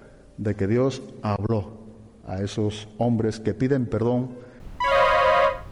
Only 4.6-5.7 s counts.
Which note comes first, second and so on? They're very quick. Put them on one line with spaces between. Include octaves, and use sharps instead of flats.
B5 C#5 F5 D#5 C5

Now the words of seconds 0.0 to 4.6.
de que Dios habló a esos hombres que piden perdón,